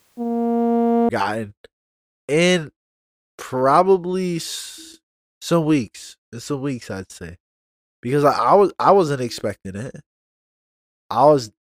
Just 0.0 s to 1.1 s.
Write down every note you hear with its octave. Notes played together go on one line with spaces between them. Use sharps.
A#3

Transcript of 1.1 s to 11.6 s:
gotten in probably some weeks. In some weeks, I'd say, because I, I was I wasn't expecting it. I was